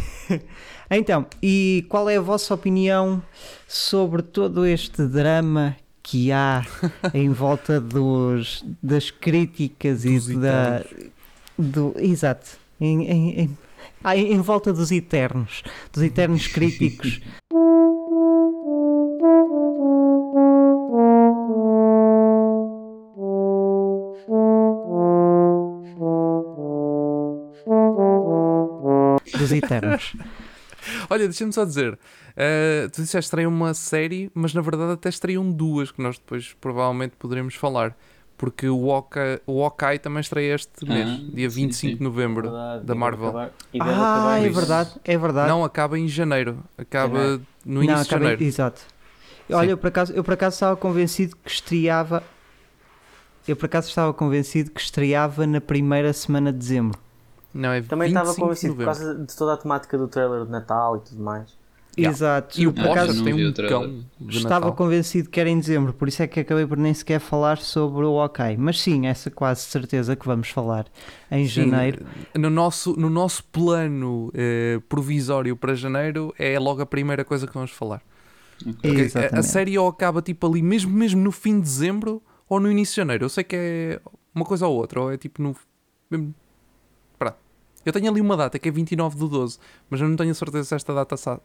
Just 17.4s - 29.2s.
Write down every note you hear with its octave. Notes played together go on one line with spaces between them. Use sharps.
E4
E4
D4
E4
D4
C#4
C#4
A#3
A3
G3
A3
F3
E3
D3
A3
G3
E3
C#3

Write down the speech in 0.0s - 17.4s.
Uh, então, e qual é a vossa opinião sobre todo este drama que há em volta dos, das críticas dos e da. Do, exato. Em, em, em, em, volta dos eternos, dos eternos críticos